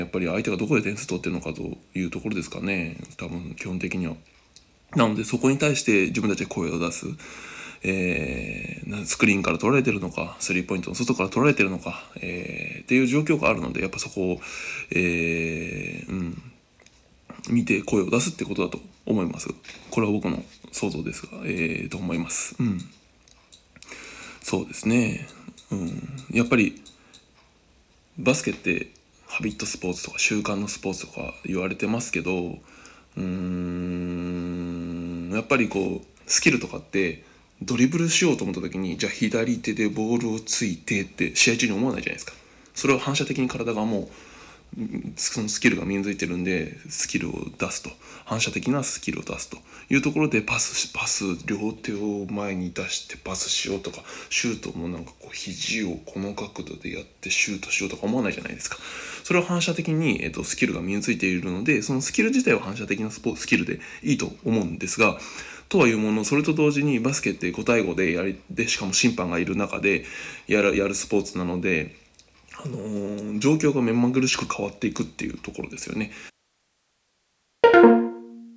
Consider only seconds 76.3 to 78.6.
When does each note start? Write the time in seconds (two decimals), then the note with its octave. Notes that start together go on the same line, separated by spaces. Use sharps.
77.64 A#4
77.74 F4
77.83 A#3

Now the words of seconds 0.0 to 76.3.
やっぱり相手がどこで点数取ってるのかというところですかね。多分、基本的には。なので、そこに対して自分たちで声を出す。えー、スクリーンから取られてるのか、スリーポイントの外から取られてるのか、えー、っていう状況があるので、やっぱそこを、えー、うん、見て声を出すってことだと思います。これは僕の想像ですが、えー、と思います。うん。そうですね。うん。やっぱり、バスケってハビットスポーツとか習慣のスポーツとか言われてますけど、うーん、やっぱりこう、スキルとかって、ドリブルしようと思った時に、じゃあ左手でボールをついてって試合中に思わないじゃないですか。それを反射的に体がもうそのスキルが身についてるんでスキルを出すと。反射的なスキルを出すと。いうところでパスしパス両手を前に出してパスしようとかシュートもなんかこう肘をこの角度でやってシュートしようとか思わないじゃないですか。それは反射的に、えっと、スキルが身についているのでそのスキル自体は反射的なスポスキルでいいと思うんですが とはいうものそれと同時にバスケって5対5でやりでしかも審判がいる中で やるやるスポーツなのであのー、状況が目まぐるしく変わっていくっていうところですよね。